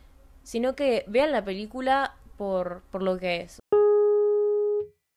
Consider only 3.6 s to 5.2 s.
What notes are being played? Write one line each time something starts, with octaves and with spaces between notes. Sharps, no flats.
G#4